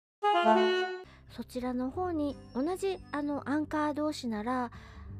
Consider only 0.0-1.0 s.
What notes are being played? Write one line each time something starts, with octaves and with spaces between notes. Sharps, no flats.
G#4
F4
A3
F#4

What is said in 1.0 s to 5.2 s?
そちらの方に同じあのアンカー同士なら